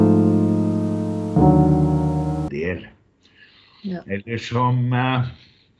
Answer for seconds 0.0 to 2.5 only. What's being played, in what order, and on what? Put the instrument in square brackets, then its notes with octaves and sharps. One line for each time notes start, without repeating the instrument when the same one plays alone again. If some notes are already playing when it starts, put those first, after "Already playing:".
Already playing: [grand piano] G#2 F3 A3
D#2 D3 F#3